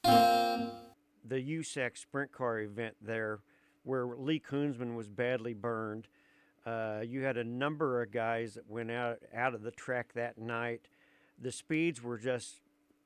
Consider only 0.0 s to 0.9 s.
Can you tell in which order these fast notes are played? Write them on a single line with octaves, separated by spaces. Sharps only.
F4 C4 A#3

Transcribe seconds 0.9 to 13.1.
the USAC sprint car event there, where Lee Kunzman was badly burned. Uh, you had a number of guys that went out out of the track that night. The speeds were just